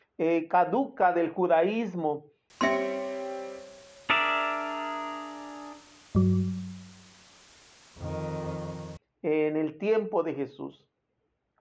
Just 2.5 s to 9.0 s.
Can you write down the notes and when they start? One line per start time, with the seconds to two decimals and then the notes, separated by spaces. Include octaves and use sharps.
2.61 G3 C4 C#5 E5 C6 C#7
4.10 D4 G#4 A#4 D5 E5
6.15 G2 F#3
7.98 F2 D#3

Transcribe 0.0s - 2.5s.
eh, caduca del judaísmo